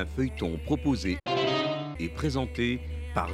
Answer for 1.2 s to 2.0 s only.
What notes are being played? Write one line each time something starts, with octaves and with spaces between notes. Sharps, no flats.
C3 F4
E4
C#3 D#4
D3